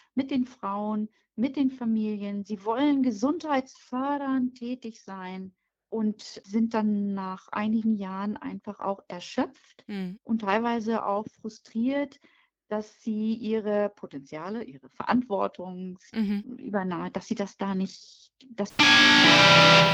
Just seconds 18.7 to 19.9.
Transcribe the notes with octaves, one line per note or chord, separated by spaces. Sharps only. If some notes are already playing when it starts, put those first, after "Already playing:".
D4 G#5
E3 G3